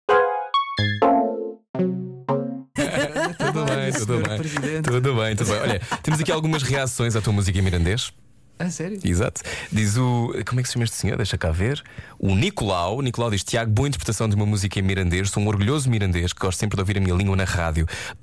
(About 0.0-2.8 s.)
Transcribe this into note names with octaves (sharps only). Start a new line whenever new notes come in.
G#4 B4 C5 F5 F#5 G#5
C#6
G#2 G#6 A6 C7
A3 A#3 C4 C#4 F4 A4
C3 F#3
C#3 A#3 C4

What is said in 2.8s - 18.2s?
Tudo bem, tudo Senhor bem. Presidente. Tudo bem, tudo bem. Olha, temos aqui algumas reações à tua música em mirandês. A sério? Exato. Diz o. Como é que se chama este senhor? Deixa cá ver. O Nicolau. Nicolau diz: Tiago, boa interpretação de uma música em mirandês. Sou um orgulhoso mirandês que gosto sempre de ouvir a minha língua na rádio.